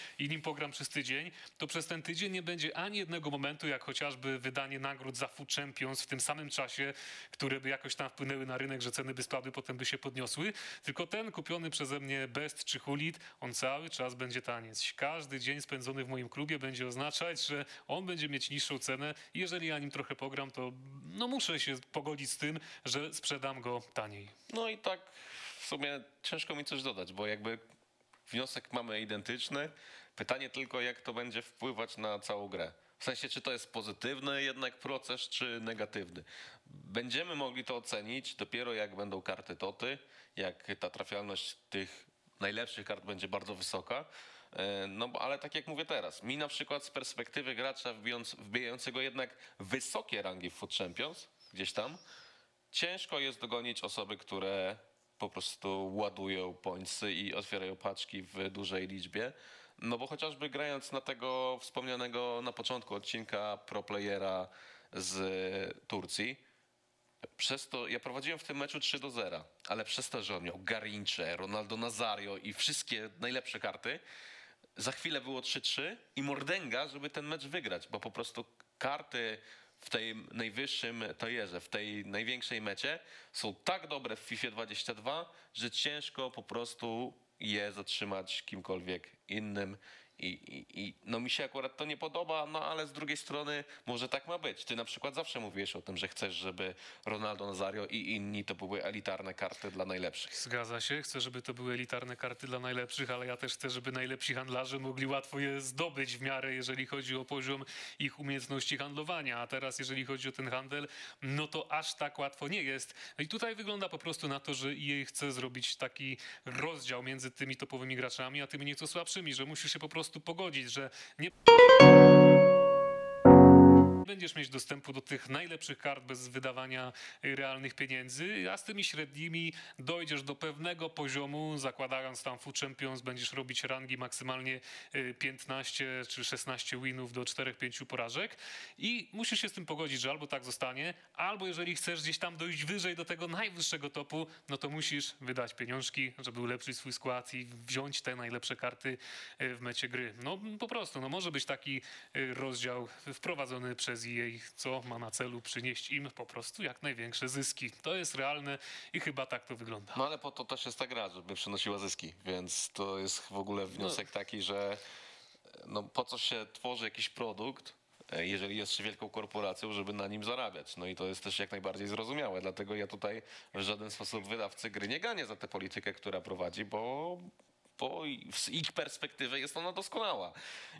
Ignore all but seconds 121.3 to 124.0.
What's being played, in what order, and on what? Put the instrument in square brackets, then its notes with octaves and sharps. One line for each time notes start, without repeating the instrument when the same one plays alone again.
[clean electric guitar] A#4
B4
C5
[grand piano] D3 F#3 B3 [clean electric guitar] C#5
[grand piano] F#2 C#3 F#3 B3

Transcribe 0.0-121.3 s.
i nim pogram przez tydzień, to przez ten tydzień nie będzie ani jednego momentu, jak chociażby wydanie nagród za Food Champions w tym samym czasie, które by jakoś tam wpłynęły na rynek, że ceny by spadły, potem by się podniosły. Tylko ten kupiony przeze mnie best czy hulit, on cały czas będzie taniec. Każdy dzień spędzony w moim klubie będzie oznaczać, że on będzie mieć niższą cenę jeżeli ja nim trochę pogram, to no muszę się pogodzić z tym, że sprzedam go taniej. No i tak w sumie ciężko mi coś dodać, bo jakby wniosek mamy identyczny. Pytanie tylko, jak to będzie wpływać na całą grę. W sensie, czy to jest pozytywny jednak proces, czy negatywny. Będziemy mogli to ocenić dopiero jak będą karty toty, jak ta trafialność tych najlepszych kart będzie bardzo wysoka. E, No ale tak jak mówię teraz, mi na przykład z perspektywy gracza wbijąc, wbijającego jednak wysokie rangi w Food Champions, gdzieś tam, ciężko jest dogonić osoby, które po prostu ładują pońcy i otwierają paczki w dużej liczbie. No bo chociażby grając na tego wspomnianego na początku odcinka pro playera z Turcji, przez to, ja prowadziłem w tym meczu 3 do 0, ale przez to, że on miał Garincze, Ronaldo Nazario i wszystkie najlepsze karty, za chwilę było 3-3 i mordęga, żeby ten mecz wygrać, bo po prostu karty w tej najwyższym tojerze, w tej największej mecie są tak dobre w FIFA 22, że ciężko po prostu je zatrzymać kimkolwiek innym. I, i, no mi się akurat to nie podoba, no ale z drugiej strony może tak ma być. Ty na przykład zawsze mówiłeś o tym, że chcesz, żeby Ronaldo Nazario i inni to były elitarne karty dla najlepszych. Zgadza się, chcę, żeby to były elitarne karty dla najlepszych, ale ja też chcę, żeby najlepsi handlarze mogli łatwo je zdobyć w miarę, jeżeli chodzi o poziom ich umiejętności handlowania. A teraz, jeżeli chodzi o ten handel, no to aż tak łatwo nie jest. No i tutaj wygląda po prostu na to, że EA chce zrobić taki rozdział między tymi topowymi graczami, a tymi nieco słabszymi, że musisz się po prostu pogodzić, że nie